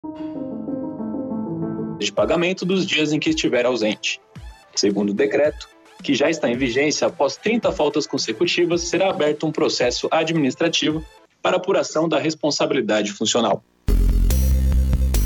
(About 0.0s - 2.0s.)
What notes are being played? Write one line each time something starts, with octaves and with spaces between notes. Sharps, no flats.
D#4
D#4
C4
A3
C4
D#4
A3
C4
A3
E3
A3
A3